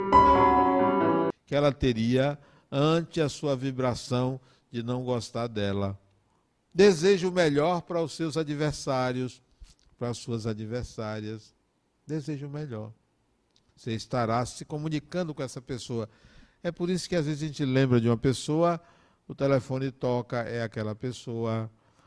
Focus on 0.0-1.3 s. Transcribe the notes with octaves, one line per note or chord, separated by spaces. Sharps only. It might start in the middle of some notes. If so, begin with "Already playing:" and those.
Already playing: G3
C#4 B5
F#3
C#4
G3
E3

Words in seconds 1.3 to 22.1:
que ela teria ante a sua vibração de não gostar dela. Deseje o melhor para os seus adversários, para as suas adversárias. Deseje o melhor. Você estará se comunicando com essa pessoa. É por isso que às vezes a gente lembra de uma pessoa, o telefone toca, é aquela pessoa.